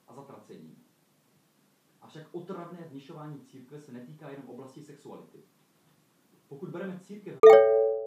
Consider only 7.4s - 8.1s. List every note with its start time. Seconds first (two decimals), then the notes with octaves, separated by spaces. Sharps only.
7.43 A4
7.46 E5
7.50 G5
7.53 C#5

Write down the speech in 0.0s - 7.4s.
a zatracením. Avšak otravné vnišování církve se netýká jenom oblasti sexuality. Pokud bereme církev